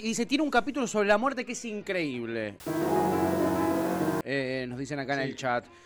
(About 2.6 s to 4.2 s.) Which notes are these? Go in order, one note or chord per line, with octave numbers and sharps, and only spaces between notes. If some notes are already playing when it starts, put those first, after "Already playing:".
D#3 E4
F#1 F#3 F#4
G#4
F#1 F#3 F#4
F#2 E4
F#1 F#3 F#4
F#2 D#4
F#2 E4
F#1
F#1
D#3